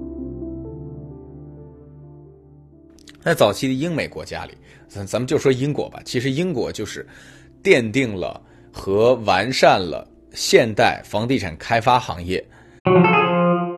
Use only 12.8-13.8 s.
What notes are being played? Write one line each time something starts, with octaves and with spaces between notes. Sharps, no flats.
F#3
F3
A4
G#4
F3